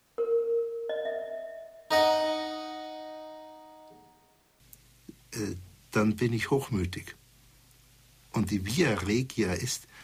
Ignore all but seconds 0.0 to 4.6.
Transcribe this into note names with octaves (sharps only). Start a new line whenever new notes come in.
A#4
D#5
E5
D#4 D#5 F#5